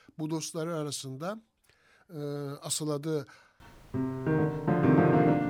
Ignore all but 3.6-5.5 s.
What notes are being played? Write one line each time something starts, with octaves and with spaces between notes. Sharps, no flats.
C3
D#3
D3
D3 F3
C3 D#3
D3 F3
A#3 D4
A#3 D4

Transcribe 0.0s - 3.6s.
Bu dostları arasında e, asıl adı